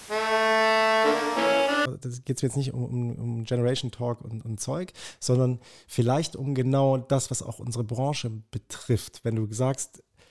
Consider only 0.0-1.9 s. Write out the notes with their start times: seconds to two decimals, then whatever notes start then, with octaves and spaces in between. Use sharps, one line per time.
0.11 A3
1.05 D3 A#3
1.37 E3 A#3 C#4
1.67 D4